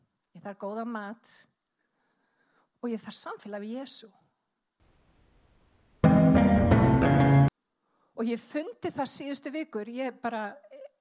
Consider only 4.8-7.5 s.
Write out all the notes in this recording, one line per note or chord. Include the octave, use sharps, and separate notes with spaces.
E3 G#3 C4
E2 G3 A3 A#3
F1 B1
B1 A2 C3 A3
E2 C#3
C#3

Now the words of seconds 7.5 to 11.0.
Og ég fundi það síðustu vikur, ég bara